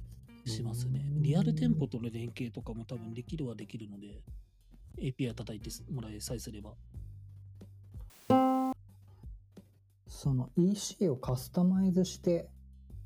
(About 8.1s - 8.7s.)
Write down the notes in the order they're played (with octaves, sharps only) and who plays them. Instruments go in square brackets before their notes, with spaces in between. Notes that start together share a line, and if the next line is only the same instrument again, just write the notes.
[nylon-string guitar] C4